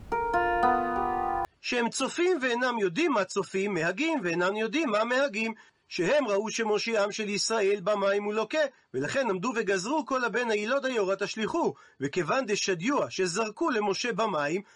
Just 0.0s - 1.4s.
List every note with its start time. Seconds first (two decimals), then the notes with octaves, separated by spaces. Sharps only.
0.12 A#4
0.33 F4
0.63 B3
0.96 G4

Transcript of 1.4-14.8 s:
שהם צופים ואינם יודעים מה צופים, מהגים ואינם יודעים מה מהגים, שהם ראו שמושיעם של ישראל במים הוא לוקה, ולכן עמדו וגזרו כל הבן הילוד היורה תשליכו, וכיוון דשדיוע שזרקו למשה במים,